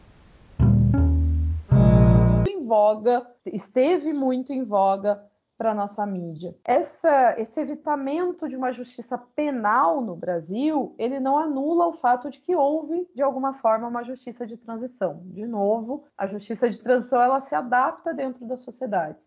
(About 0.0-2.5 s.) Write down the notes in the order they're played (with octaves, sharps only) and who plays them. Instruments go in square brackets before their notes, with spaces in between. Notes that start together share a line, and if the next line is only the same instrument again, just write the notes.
[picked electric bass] D2 A#2 G3
D#2 C#4
[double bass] A#1 G#3 [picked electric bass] C3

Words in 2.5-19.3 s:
em voga, esteve muito em voga para nossa mídia. Essa, esse evitamento de uma justiça penal no Brasil, ele não anula o fato de que houve, de alguma forma, uma justiça de transição. De novo, a justiça de transição ela se adapta dentro da sociedade.